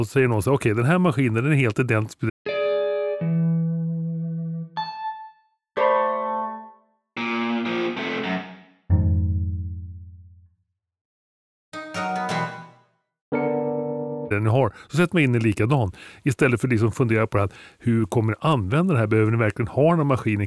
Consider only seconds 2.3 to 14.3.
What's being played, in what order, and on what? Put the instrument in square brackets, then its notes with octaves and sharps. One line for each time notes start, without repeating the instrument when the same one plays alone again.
[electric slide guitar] G#4 D5
E3
A5
[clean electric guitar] A3 [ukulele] G4 C5 [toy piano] D5 B5
[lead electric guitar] A#2
A#2 F3
C3 A3
F#2
[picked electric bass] F2 G#2 D#3
[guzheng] D#4
F#3 A#4 D#5 F#5
B3
B2 E3 G3 F#4 C5 B5
[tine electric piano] D3 B3 A#4 D5 A5 C#7